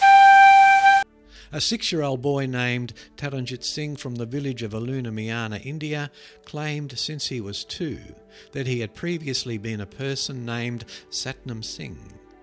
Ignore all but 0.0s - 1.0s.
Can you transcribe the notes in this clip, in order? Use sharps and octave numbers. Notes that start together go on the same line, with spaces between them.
G5
G5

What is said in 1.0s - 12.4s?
A six year old boy named Taranjit Singh from the village of Aluna Miana, India, claimed since he was two that he had previously been a person named Satnam Singh.